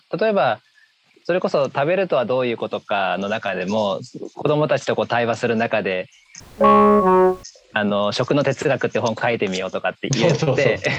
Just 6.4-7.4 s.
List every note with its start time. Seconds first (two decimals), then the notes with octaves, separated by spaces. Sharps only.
6.61 G#3 C#5 C#6
7.02 F#3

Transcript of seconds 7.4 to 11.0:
あの食の哲学って本書いてみようとかって言って